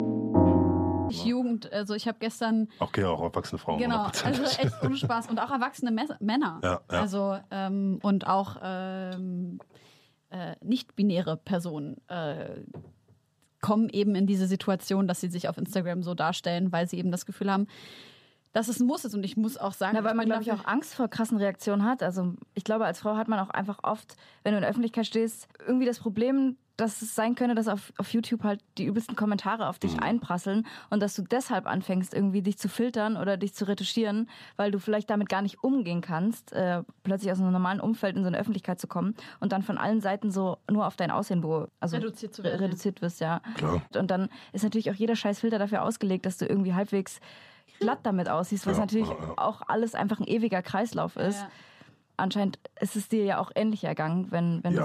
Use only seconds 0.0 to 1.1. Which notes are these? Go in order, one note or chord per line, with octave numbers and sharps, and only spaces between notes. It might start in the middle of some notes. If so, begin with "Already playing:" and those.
Already playing: A#2 A3 C4 D#4
F#2 F3 C4 D#4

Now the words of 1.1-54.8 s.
nicht ne? Jugend. Also ich habe gestern Okay, auch erwachsene Frauen. Genau, 100%. also echt ohne Spaß. Und auch erwachsene Männer. Ja, ja. Also ähm, und auch ähm, äh, nicht-binäre Personen äh, kommen eben in diese Situation, dass sie sich auf Instagram so darstellen, weil sie eben das Gefühl haben, dass es ein Muss ist. Und ich muss auch sagen, Na, weil man, glaube ich, auch Angst vor krassen Reaktionen hat. Also ich glaube, als Frau hat man auch einfach oft, wenn du in der Öffentlichkeit stehst, irgendwie das Problem, dass es sein könnte, dass auf, auf YouTube halt die übelsten Kommentare auf dich einprasseln und dass du deshalb anfängst, irgendwie dich zu filtern oder dich zu retuschieren, weil du vielleicht damit gar nicht umgehen kannst, äh, plötzlich aus einem normalen Umfeld in so eine Öffentlichkeit zu kommen und dann von allen Seiten so nur auf dein Aussehen also Reduziert zu werden, reduziert wirst, ja. Klar. Und dann ist natürlich auch jeder scheiß Filter dafür ausgelegt, dass du irgendwie halbwegs glatt damit aussiehst, was Ja, natürlich ja, ja. auch alles einfach ein ewiger Kreislauf ist. Ja. Anscheinend ist es dir ja auch ähnlich ergangen, wenn, wenn Ja.